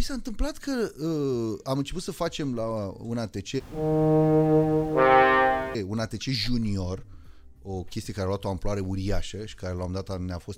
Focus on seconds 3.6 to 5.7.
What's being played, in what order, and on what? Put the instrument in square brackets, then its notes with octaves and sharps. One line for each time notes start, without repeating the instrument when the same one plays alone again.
[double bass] D#3
[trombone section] C3